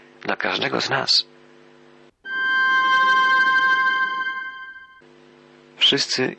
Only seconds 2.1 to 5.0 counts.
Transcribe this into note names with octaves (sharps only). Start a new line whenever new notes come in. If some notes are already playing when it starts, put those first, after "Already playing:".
C6 G6